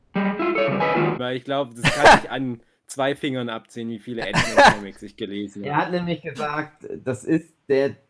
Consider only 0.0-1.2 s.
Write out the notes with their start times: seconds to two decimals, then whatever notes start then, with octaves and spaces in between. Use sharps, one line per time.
0.16 G3 G#3
0.39 E4 F4
0.55 A4 C#5
0.67 C#3 G3
0.80 B4 D#5 G#5
0.95 D#3 G#3 F4 F#4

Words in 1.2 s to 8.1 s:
weil ich glaube, das kann ich an zwei Fingern abziehen, wie viele Ant-Man-Comics ich gelesen Er habe. hat nämlich gesagt, das ist der